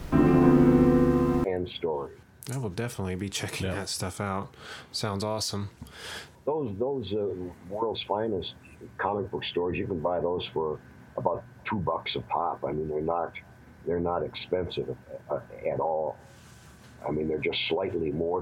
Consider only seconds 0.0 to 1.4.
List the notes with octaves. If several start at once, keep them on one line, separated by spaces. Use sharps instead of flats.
D2 D3 F3 C4
B3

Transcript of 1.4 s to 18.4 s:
and story. I will definitely be checking yeah. that stuff out. Sounds awesome. Those those uh, world's finest comic book stores, you can buy those for about two bucks a pop. I mean, they're not they're not expensive uh, at all. I mean, they're just slightly more